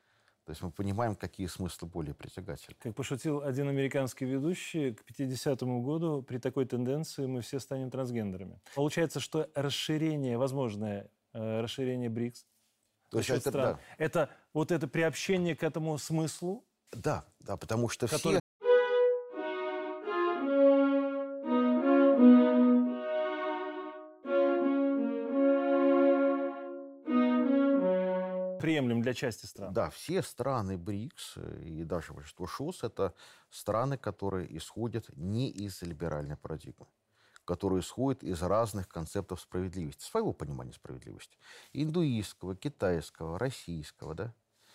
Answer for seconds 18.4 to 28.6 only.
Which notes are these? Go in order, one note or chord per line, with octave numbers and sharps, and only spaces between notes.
G#4 B4
D#4 F#4
F4 G#4
C#4
B3 D#4
C#4 F4
B3 D#4
D#4 F#4
C#4 F4
C#4
A#3
C#4 F4
B3 D#4
C#4
F#3